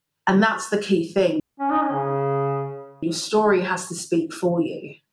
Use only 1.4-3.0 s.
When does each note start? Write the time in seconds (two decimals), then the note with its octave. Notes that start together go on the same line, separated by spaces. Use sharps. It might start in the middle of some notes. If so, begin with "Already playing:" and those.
1.60 C#4
1.71 D#4
1.82 C#4
1.93 C#3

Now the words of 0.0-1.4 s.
And that's the key thing.